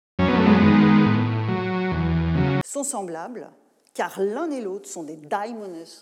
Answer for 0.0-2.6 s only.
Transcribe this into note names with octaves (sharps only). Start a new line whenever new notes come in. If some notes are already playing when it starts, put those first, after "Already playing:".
F#2 C#4
B3
A3
G#3 B3
D#3 G#3
A2
F#3
E2
C#3 F#3